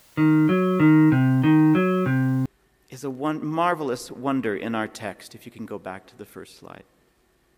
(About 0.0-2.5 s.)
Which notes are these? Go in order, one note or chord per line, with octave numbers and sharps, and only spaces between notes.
D#3
F#3
D#3
C3
D#3
F#3
C3